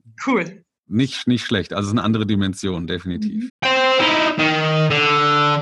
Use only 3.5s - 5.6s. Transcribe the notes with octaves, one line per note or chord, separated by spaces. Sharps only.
C5 G5
D#4 E4
D#3
D3